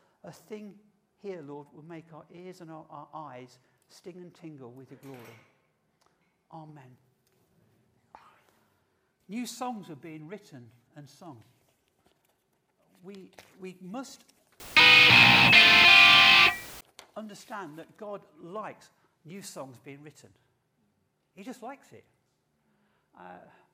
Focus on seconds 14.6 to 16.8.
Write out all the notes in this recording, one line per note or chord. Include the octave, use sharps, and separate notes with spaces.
D#4 B4
B1 A#2
A3 F4
F4 G4